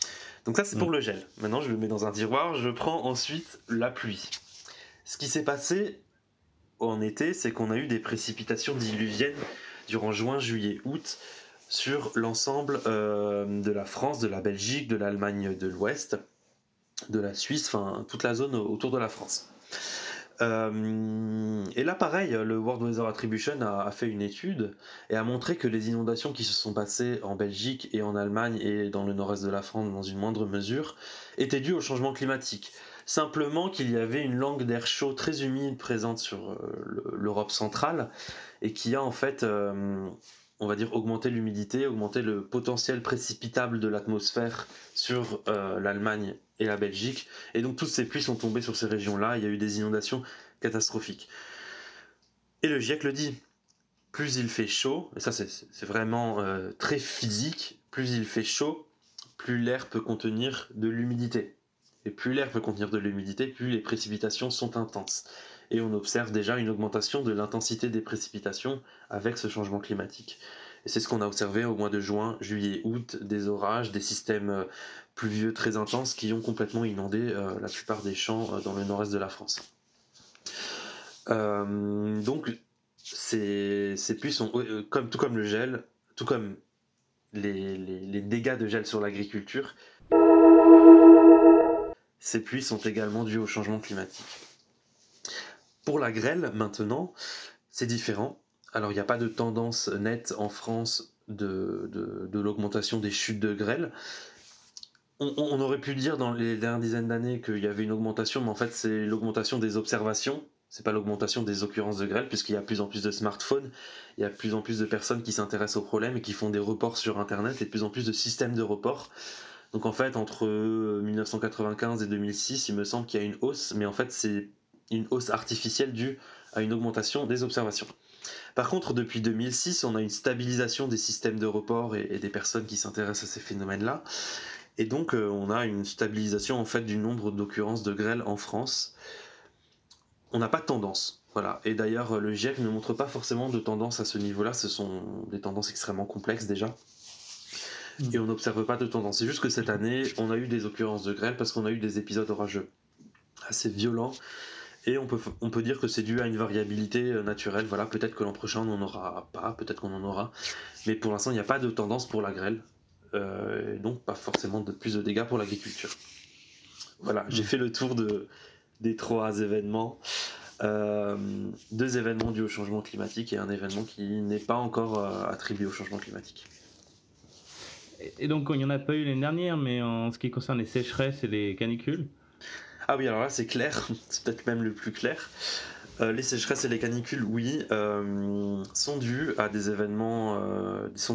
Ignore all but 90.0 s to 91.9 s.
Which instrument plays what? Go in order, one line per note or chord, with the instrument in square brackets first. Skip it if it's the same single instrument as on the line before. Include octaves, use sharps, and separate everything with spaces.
[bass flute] E4 [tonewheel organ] G#4 A#4 E5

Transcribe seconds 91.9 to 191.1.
ces pluies sont également dues au changement climatique. Pour la grêle, maintenant, c'est différent. Alors, il n'y a pas de tendance nette en France de, de, l'augmentation des chutes de grêle. On, aurait pu dire dans les dernières dizaines d'années qu'il y avait une augmentation, mais en fait, c'est l'augmentation des observations. C'est pas l'augmentation des occurrences de grêle, puisqu'il y a plus en plus de smartphones, il y a plus en plus de personnes qui s'intéressent au problème et qui font des reports sur Internet et de plus en plus de systèmes de report. Donc en fait, entre 1995 et 2006, il me semble qu'il y a une hausse, mais en fait, c'est une hausse artificielle due à une augmentation des observations. Par contre, depuis 2006, on a une stabilisation des systèmes de report et, des personnes qui s'intéressent à ces phénomènes-là. Et donc, euh, on a une stabilisation en fait du nombre d'occurrences de grêle en France. On n'a pas de tendance. Voilà. Et d'ailleurs, le GIEC ne montre pas forcément de tendance à ce niveau-là. Ce sont des tendances extrêmement complexes déjà. Mm. Et on n'observe pas de tendance. C'est juste que cette année, on a eu des occurrences de grêle parce qu'on a eu des épisodes orageux assez violents et on peut, on peut dire que c'est dû à une variabilité euh, naturelle. Voilà, peut-être que l'an prochain on n'en aura pas, peut-être qu'on en aura. Mais pour l'instant, il n'y a pas de tendance pour la grêle. Euh, donc pas forcément de plus de dégâts pour l'agriculture. Voilà, j'ai hmm. fait le tour de, des trois événements. Euh, deux événements dus au changement climatique et un événement qui n'est pas encore attribué au changement climatique. Et donc il n'y en a pas eu l'année dernière, mais en ce qui concerne les sécheresses et les canicules, ah oui, alors là c'est clair, c'est peut-être même le plus clair. Euh, les sécheresses et les canicules, oui, euh, sont dus à des événements, euh, sont